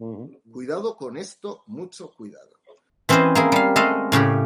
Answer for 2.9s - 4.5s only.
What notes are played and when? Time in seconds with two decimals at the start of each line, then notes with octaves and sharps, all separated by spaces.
3.09 E3 C4 C#4 B4 C5 D#5
3.35 A#3 E4 G#4
3.52 G3 F5
3.76 G#3 A3 A4 D#5 F5
4.12 A2 C#3 C#4 G4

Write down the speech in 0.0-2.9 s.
Cuidado con esto, mucho cuidado.